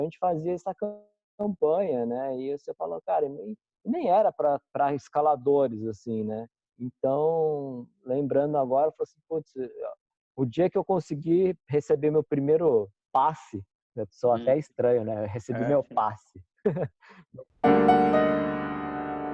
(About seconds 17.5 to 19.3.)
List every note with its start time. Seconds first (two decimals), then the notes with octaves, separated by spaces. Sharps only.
17.64 D2 D3 G3 A#3 D4 F#5
17.88 F#5
18.13 D#5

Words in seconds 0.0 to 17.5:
a gente fazia essa campanha, né? E você falou, cara, nem, era para escaladores, assim, né? Então, lembrando agora, eu falei assim, putz, o dia que eu consegui receber meu primeiro passe, eu sou hum. até estranho, né? Eu recebi é, meu passe. meu